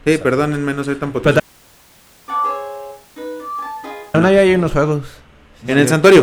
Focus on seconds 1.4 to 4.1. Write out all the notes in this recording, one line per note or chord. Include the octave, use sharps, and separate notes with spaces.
C#5 F#5 A5 D6
G#4 C5 C#5 E5
D#4 B4
D5
G#5 A5
F4 G#4 D#5 B5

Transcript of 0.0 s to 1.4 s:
Sí, Exacto. perdónenme, no soy tan Pero potente.